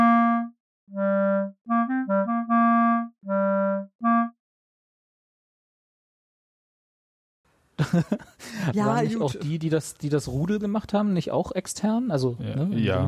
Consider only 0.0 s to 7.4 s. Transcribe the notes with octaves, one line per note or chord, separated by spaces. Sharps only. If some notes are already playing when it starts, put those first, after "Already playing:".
Already playing: A#3
G3
A#3
C4
G3
A#3
A#3
G3
A#3